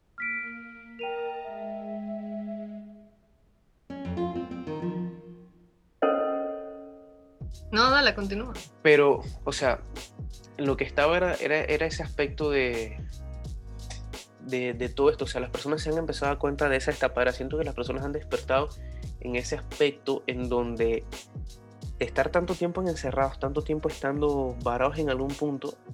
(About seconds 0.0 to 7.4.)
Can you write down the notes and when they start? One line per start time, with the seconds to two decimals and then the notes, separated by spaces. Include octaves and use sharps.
0.18 A#3 F6 B6 D7
0.99 A#4 D#5 G5 A5 A#5 D#7 F7
1.44 G#3 E5
3.90 C#4
4.05 F2
4.17 F4
4.35 C4
4.51 C4
4.67 D#3
4.82 F3
6.02 C#4 A4 A#4 C5 C#5 D#5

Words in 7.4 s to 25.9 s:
No, dale, continúa. Pero, o sea, lo que estaba era, era, ese aspecto de, de, todo esto, o sea, las personas se han empezado a dar cuenta de esa estapadera, siento que las personas han despertado en ese aspecto en donde estar tanto tiempo encerrados, tanto tiempo estando varados en algún punto,